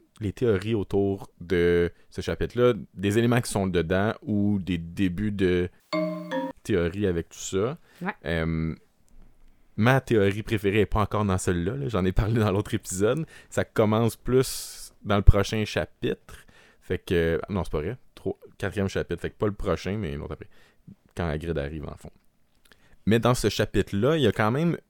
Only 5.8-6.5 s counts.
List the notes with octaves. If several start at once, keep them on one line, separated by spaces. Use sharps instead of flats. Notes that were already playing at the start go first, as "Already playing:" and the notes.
F3 D#4 D#5
C4 C#4 C5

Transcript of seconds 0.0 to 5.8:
les théories autour de ce chapitre-là, des éléments qui sont dedans ou des débuts de